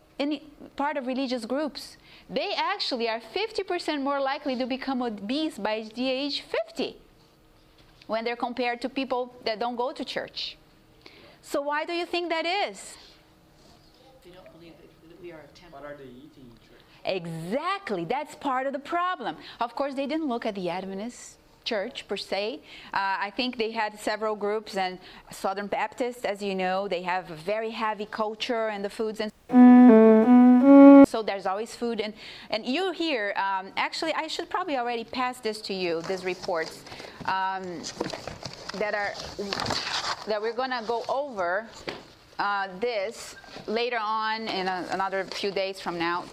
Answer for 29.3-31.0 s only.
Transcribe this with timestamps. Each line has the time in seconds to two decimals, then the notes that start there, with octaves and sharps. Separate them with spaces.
29.52 B3
29.89 A3
30.27 B3
30.64 C#4